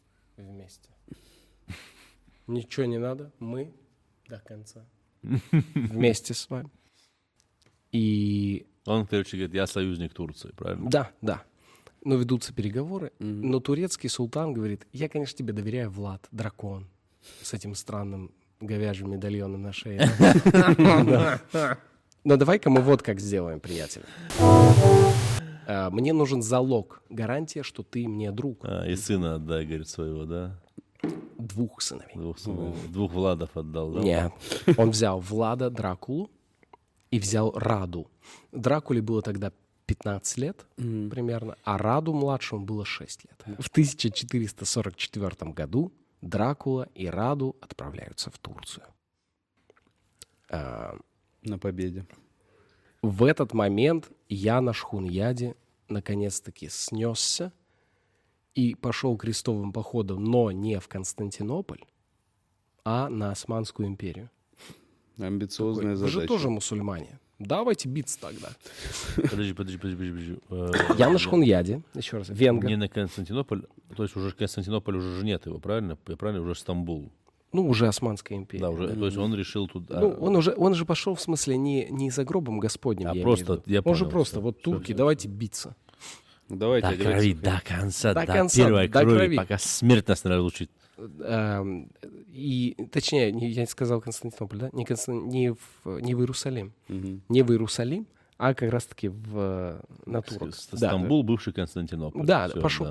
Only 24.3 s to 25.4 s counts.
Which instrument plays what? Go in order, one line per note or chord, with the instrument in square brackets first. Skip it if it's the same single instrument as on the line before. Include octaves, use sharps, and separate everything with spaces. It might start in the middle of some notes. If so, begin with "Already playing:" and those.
[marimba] G2 [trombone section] D3 F#3 B3 E4
[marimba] A2
B2
A2
[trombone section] D3 G3 D4 G4